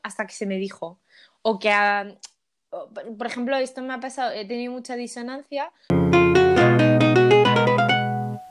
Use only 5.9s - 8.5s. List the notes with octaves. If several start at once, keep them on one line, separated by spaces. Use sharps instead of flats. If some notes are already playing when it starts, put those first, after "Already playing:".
Already playing: F2 C#3 F3
F4
F#4
B2 G#3 B3 F4
D#4
D#4
F#4
G#4
B2 G#3 B3 B4
A#4
B4
F5
F#5